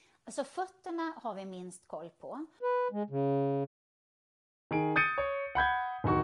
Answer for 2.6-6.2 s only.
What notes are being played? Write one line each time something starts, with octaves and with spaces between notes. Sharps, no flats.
B4
G#3
C#3
D#3 G#4 D7
D#6 G6 A6 C#7 D#7
C#5
F#5 B5 G6 G#6
D1 D#3 F#4 C#6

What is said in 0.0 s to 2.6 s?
Alltså fötterna har vi minst koll på